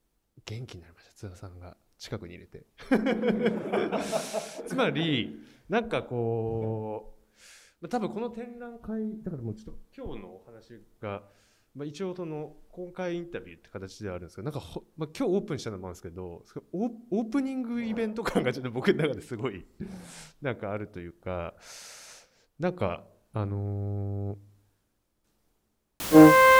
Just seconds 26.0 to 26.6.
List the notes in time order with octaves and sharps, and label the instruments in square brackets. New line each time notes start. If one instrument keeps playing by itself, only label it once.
[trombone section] D#3 [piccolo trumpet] C5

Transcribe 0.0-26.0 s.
元気になりました津田さんが近くに入れて。つまりなんかこう多分この展覧会だからもうちょっと今日のお話が、まあ、一応その公開インタビューって形ではあるんですけどなんかまあ、今日オープンしたのもあるんですけどオープニングイベント感がちょっと 僕の中ですごいなんかあるというかなんかあのー、